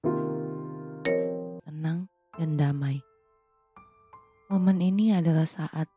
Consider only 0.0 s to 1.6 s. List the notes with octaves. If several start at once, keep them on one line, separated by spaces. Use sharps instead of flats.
C3 D#3 A#3 F4 A#4
F3 C4 G4 A#4 C5 C#5 D#5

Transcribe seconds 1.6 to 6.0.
tenang dan damai. Momen ini adalah saat